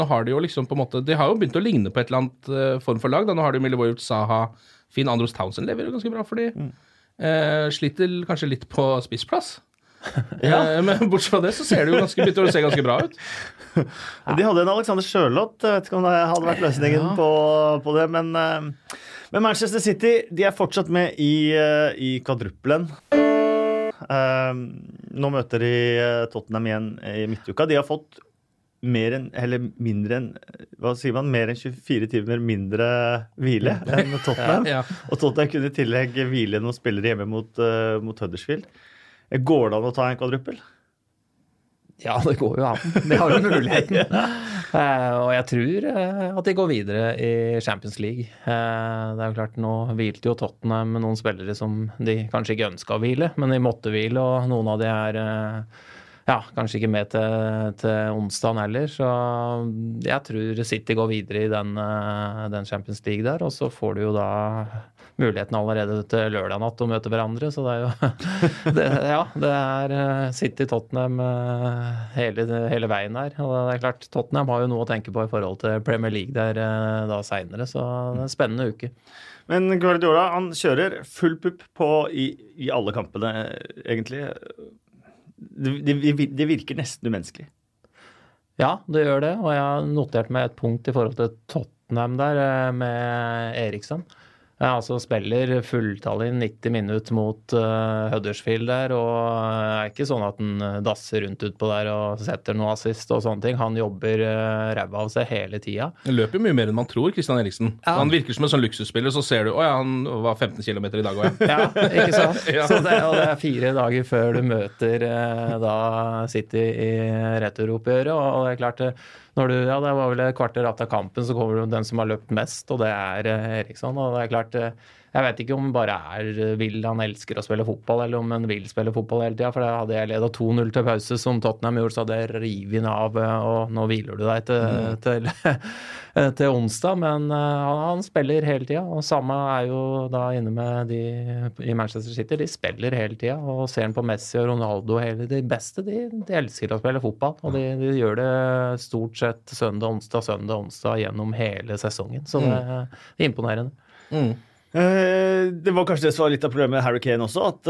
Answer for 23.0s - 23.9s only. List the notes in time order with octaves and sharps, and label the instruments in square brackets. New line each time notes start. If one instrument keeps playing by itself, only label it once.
[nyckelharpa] A3 [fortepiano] D4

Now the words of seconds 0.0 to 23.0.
Nå har de jo liksom på en måte De har jo begynt å ligne på et eller annet øh, form for lag. da. Nå har de Milivojevic, Saha, Finn Andros Townsend leverer jo ganske bra for de. Eh, sliter kanskje litt på spissplass. Eh, men bortsett fra det så ser det jo ganske, begynner det ganske bra ut. De hadde en Alexander Sjølott. Jeg vet ikke om det hadde vært løsningen på, på det, men, eh, men Manchester City de er fortsatt med i, eh, i kvadruppelen.